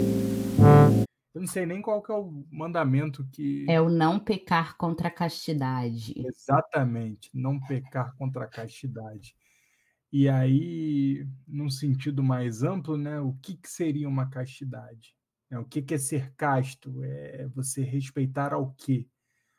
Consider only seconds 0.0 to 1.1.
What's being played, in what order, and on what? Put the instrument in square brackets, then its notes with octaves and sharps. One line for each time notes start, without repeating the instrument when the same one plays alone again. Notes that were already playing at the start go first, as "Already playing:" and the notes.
Already playing: [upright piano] A1 A2 G3 C4
[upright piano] A1 A2 G3 C4 [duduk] D3